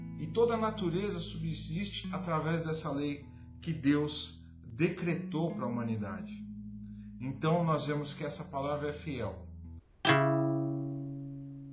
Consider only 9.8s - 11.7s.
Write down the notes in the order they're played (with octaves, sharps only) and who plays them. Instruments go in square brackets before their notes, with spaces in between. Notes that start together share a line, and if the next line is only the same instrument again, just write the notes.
[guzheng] C#3 E4 G4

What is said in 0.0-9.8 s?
e toda a natureza subsiste através dessa lei que Deus decretou para a humanidade. Então nós vemos que essa palavra é fiel